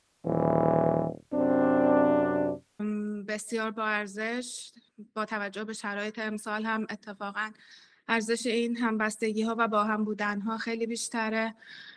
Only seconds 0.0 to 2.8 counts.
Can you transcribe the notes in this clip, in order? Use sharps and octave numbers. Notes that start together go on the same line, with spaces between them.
D#1 E3
F#2 C3 C4 D4